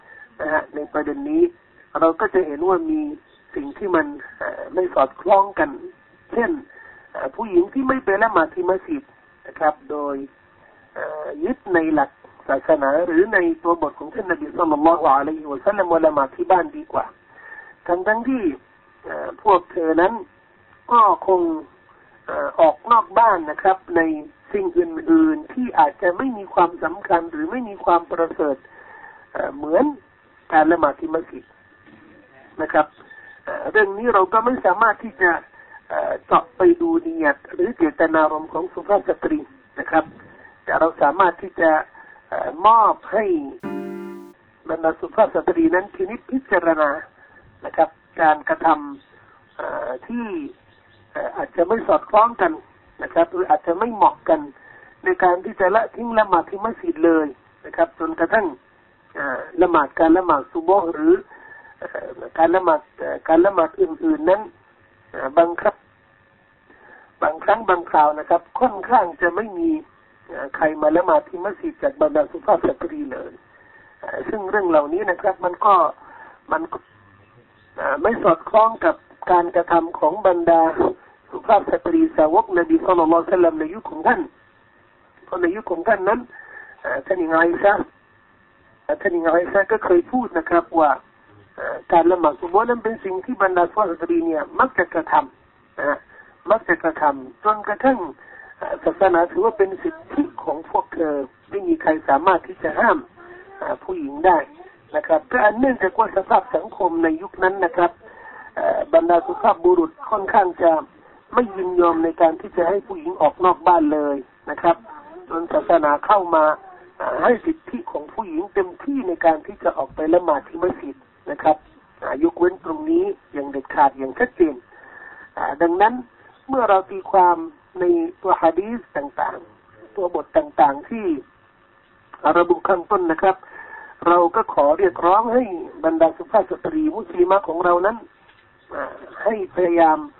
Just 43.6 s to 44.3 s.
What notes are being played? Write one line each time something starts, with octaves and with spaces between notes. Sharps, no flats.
G3 D4 F4